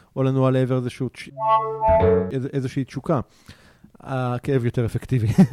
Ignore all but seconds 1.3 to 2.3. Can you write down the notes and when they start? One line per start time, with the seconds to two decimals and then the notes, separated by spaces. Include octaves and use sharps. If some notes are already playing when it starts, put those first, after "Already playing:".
Already playing: C#3
1.38 E5 A5 C#6
1.59 A4
1.80 E5 A5
1.88 E2
2.00 F#2 A4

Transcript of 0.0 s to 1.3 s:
או לנוע לעבר איזשהו,